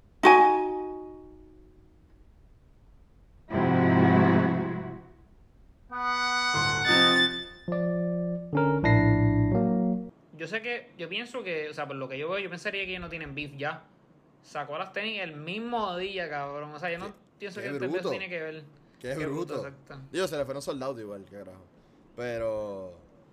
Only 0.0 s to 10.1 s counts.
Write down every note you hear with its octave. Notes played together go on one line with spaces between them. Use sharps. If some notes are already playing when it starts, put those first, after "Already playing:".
D#4 F#4 G#5
G#2 C3 F3 G#3 E4 F#4
B3 F#5
D1 G1 C6
C3 F3 C4 D#4 A6
F3 D5
D3 C#4 A#4
A#1 A2 D4 E4 A#6 C7
F#3 A#3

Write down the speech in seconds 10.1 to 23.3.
yo sé que, yo pienso que, o sea, por lo que yo veo, yo pensaría que ellos no tienen beef ya. Sacó las tenis el mismo día, cabrón. O sea, yo no Qué- pienso qué que este bruto. pedo tiene que ver. Qué, bruto. exacto. Digo, se le fueron soldados igual, qué carajo. Pero.